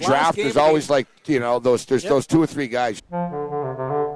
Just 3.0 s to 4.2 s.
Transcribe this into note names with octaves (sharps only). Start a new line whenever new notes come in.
F3
D3
D3
C3
C3
D3